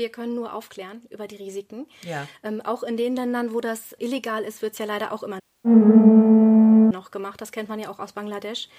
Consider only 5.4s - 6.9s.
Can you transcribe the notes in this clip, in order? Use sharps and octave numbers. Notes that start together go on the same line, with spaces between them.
A#3
A3
G#3
A3